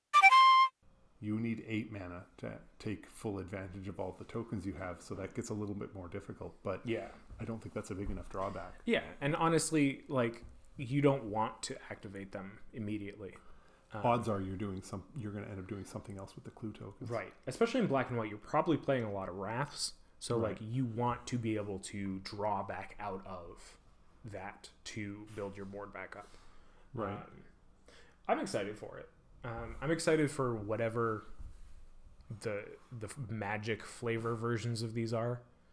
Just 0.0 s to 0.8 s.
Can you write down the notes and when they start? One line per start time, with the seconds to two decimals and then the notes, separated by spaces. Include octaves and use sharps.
0.14 D6
0.22 G5
0.31 C6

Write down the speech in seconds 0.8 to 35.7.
You need eight mana to take full advantage of all the tokens you have, so that gets a little bit more difficult. But Yeah. I don't think that's a big enough drawback. Yeah, and honestly, like you don't want to activate them immediately. Um, Odds are you're doing some. You're going to end up doing something else with the clue tokens. right? Especially in black and white, you're probably playing a lot of wraths, so Right. like you want to be able to draw back out of that to build your board back up. Right. Um, I'm excited for it. Um, I'm excited for whatever the the magic flavor versions of these are.